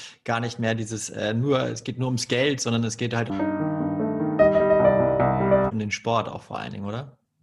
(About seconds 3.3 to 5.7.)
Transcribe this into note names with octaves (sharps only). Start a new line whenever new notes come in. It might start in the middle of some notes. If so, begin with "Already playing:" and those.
Already playing: G2
D#4
D#3
G2
A3
D#3
G3 D#5
D#5
G3
D#5
C2 D5
C2
C2
G3
D5